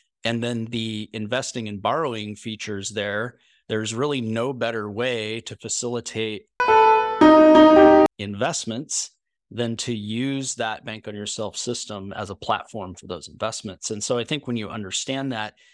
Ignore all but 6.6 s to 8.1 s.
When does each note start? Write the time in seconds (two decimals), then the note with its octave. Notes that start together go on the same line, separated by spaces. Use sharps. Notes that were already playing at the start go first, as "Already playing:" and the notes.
Already playing: B4
6.68 A4
7.21 D#4
7.55 D#4
7.76 G4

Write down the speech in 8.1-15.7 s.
investments than to use that bank on yourself system as a platform for those investments. And so I think when you understand that,